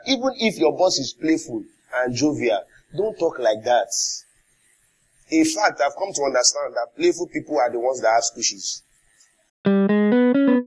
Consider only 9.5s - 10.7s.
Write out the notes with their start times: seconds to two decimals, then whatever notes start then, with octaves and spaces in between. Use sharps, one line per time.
9.66 G3
9.89 G#3
10.12 B3
10.34 C#4
10.47 B3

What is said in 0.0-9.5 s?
Even if your boss is playful and jovial, don't talk like that. In fact, I've come to understand that playful people are the ones that have squishes.